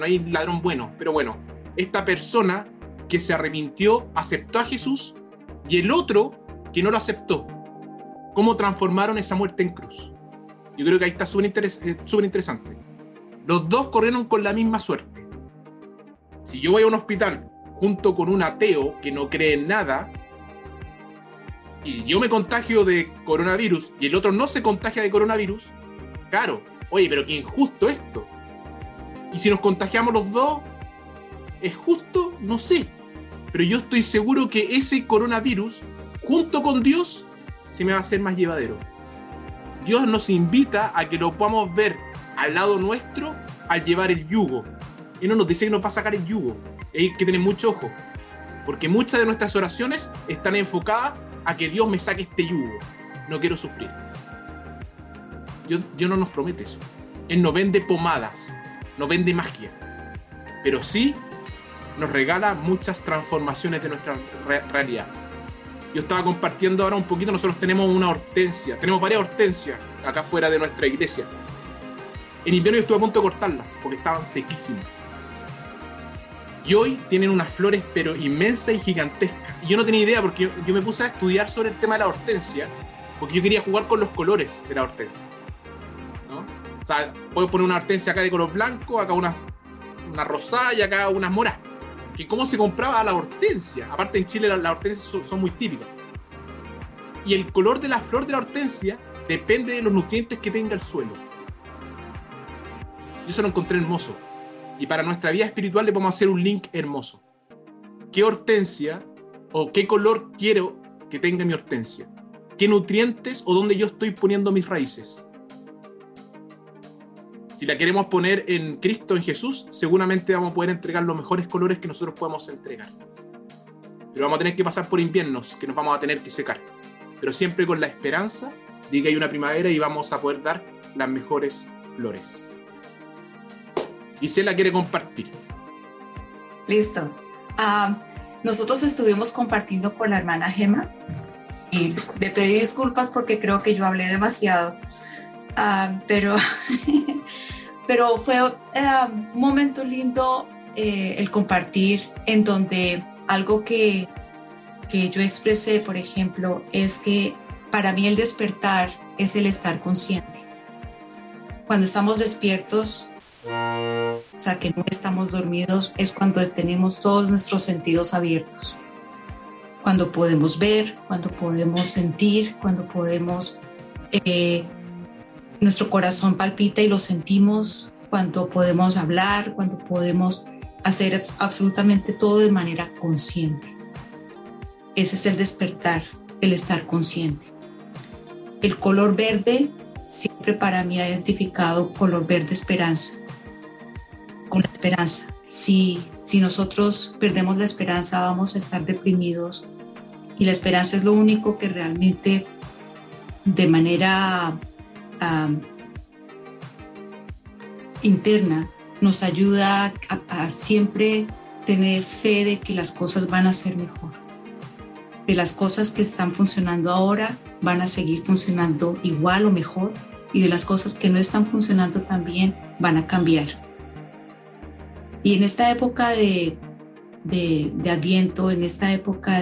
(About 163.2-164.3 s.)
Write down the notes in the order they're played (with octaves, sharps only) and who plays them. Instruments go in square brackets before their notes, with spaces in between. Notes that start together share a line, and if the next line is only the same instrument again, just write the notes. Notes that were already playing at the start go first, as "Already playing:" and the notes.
[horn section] A#2 A#4